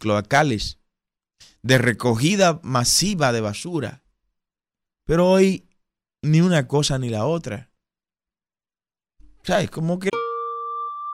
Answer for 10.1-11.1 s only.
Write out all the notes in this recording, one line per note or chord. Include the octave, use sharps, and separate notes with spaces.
A#4 D6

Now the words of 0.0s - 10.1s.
cloacales, de recogida masiva de basura. Pero hoy ni una cosa ni la otra. ¿Sabes? Como que